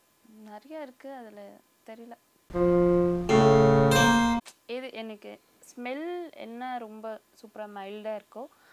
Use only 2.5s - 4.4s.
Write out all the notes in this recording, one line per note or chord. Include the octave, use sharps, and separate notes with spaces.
F3
A2 C#3
A#3 C5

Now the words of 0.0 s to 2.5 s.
நிறைய இருக்குது அதில் தெரியல.